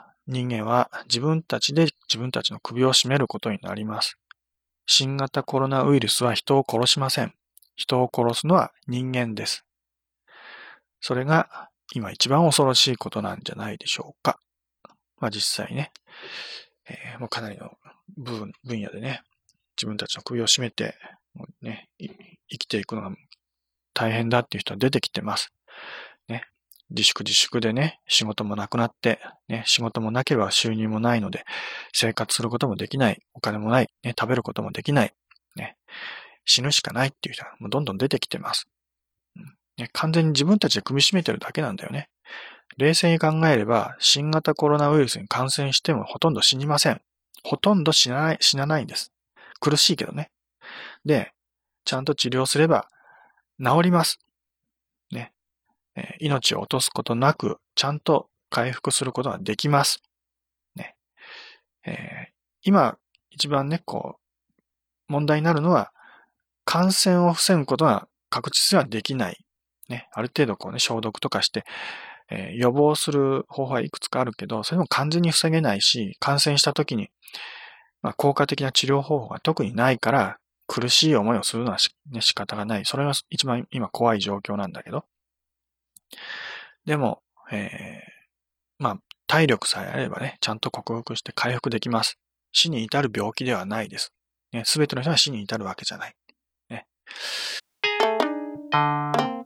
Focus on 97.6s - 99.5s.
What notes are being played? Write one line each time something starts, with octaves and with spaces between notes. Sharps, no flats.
G#4 G#5 A#5
A3 A4
D4 D#4
D3 D#5
A#3 C4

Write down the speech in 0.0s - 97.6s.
人間は自分たちで自分たちの首を絞めることになります。新型コロナウイルスは人を殺しません。人を殺すのは人間です。それが今一番恐ろしいことなんじゃないでしょうか。まあ実際ね、えー、もうかなりの部分分野でね、自分たちの首を絞めて、ね、生きていくのが大変だっていう人は出てきてます。ね。自粛自粛でね、仕事もなくなって、ね、仕事もなければ収入もないので、生活することもできない、お金もない、ね、食べることもできない、ね、死ぬしかないっていう人がもうどんどん出てきてます。ね、完全に自分たちで組み締めてるだけなんだよね。冷静に考えれば、新型コロナウイルスに感染してもほとんど死にません。ほとんど死なない、死なないんです。苦しいけどね。で、ちゃんと治療すれば治ります。ね。命を落とすことなく、ちゃんと回復することができます。ね。えー、今、一番ね、こう、問題になるのは、感染を防ぐことが確実にはできない。ね。ある程度こうね、消毒とかして、えー、予防する方法はいくつかあるけど、それも完全に防げないし、感染した時に、まあ、効果的な治療方法が特にないから、苦しい思いをするのは、ね、仕方がない。それが一番今怖い状況なんだけど。でも、えー、まあ、体力さえあればね、ちゃんと克服して回復できます。死に至る病気ではないです。ね、すべての人が死に至るわけじゃない。ね